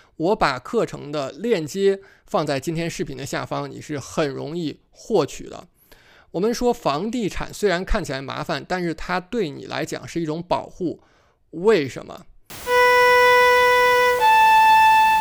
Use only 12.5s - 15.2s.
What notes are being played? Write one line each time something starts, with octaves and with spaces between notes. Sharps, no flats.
B4
A5